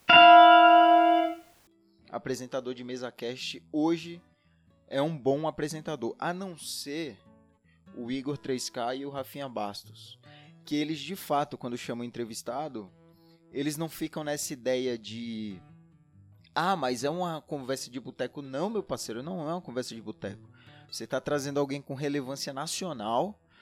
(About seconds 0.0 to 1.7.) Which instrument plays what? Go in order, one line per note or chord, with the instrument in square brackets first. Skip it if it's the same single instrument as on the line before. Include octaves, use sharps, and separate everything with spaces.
[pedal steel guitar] E4 F5